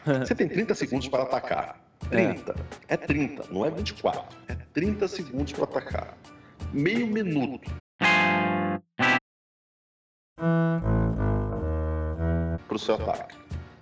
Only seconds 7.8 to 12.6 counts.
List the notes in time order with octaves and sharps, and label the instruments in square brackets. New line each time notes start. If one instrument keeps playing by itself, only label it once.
[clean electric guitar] G2 F3 A3 F#4 G#5 C6
B2 C4 D4 E4 G4
[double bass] E3
A1
G#1
D#2
E2